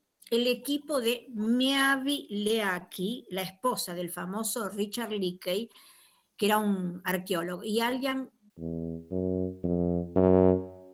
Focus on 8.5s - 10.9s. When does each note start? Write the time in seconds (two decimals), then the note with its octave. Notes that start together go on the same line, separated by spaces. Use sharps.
8.59 E2
9.11 F#2
9.63 F2
10.16 F#2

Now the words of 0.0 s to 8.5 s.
el equipo de Miavi Leaki, la esposa del famoso Richard Leakey, que era un arqueólogo, y Alian,